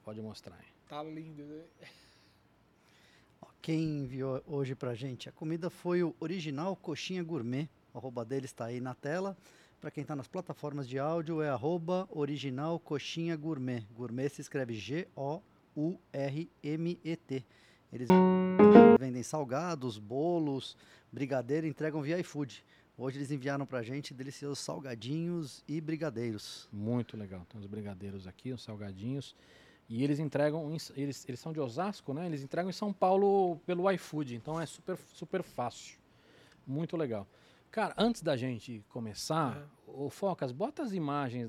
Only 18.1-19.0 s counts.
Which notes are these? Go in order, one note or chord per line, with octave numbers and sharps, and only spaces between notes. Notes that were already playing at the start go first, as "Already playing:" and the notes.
Already playing: F#3
G#3
A#3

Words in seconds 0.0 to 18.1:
pode mostrar aí. Tá lindo. né? Quem enviou hoje pra gente a comida foi o Original Coxinha Gourmet. O arroba dele está aí na tela. Para quem está nas plataformas de áudio é arroba Original Coxinha Gourmet. Gourmet se escreve G-O-U-R-M-E-T. Eles